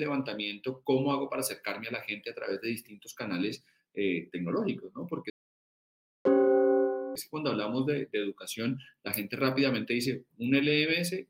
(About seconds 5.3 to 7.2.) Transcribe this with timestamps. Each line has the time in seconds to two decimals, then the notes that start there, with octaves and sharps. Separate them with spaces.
6.25 C#4 G4 C5